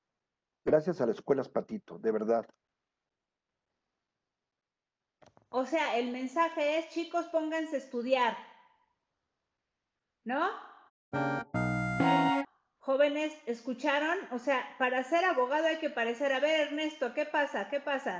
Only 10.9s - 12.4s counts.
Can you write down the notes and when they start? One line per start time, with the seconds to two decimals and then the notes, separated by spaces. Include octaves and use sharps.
11.13 C#3 A#3 D4 G4 A#4 G5
11.54 B1 D#4 F5
12.00 E3 C4 C#4 F#5 A#5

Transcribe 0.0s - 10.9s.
Gracias a la escuela Patito, de verdad. O sea, el mensaje es, chicos, pónganse a estudiar. ¿No?